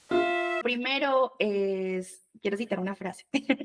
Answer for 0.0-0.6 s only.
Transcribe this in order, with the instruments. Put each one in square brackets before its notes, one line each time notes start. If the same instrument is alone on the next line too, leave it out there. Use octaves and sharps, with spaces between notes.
[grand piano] F4 [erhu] E5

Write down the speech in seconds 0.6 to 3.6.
primero es, quiero citar una frase.